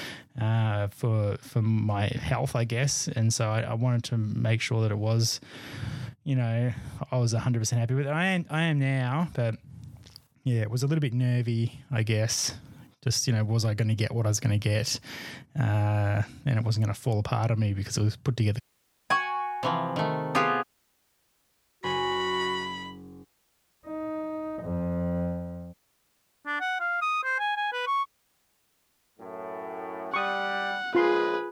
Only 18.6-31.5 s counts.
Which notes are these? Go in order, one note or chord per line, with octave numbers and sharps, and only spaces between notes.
F#4 G#5 C#6
C3 E3 F3
D#3 A3
B3 F4 G4 G#4
F#1 F#4 C5 G#5 B5
D#4
F2
D4
F#5
F5
D#6
C5
G#5
G#5
B4
C#6
F#2 A2
G3 F#5 C#6 D#6
A#1 G#3 F4 G#4 B4 C6